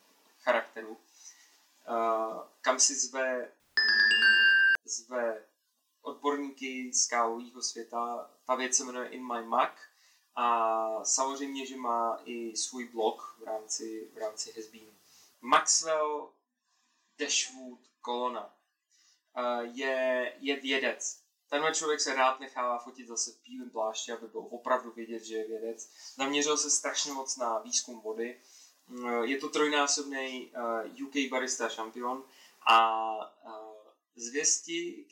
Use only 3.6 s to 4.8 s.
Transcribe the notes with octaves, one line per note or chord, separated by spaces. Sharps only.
A6
G#6
G#6
F7
G6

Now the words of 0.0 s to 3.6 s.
charakteru, uh, kam si zve,